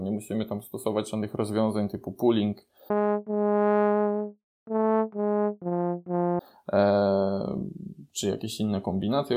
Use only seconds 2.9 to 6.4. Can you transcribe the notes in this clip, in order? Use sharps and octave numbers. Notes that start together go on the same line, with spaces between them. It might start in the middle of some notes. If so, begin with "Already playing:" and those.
Already playing: G#3
G#3
A3
G#3
F3
F3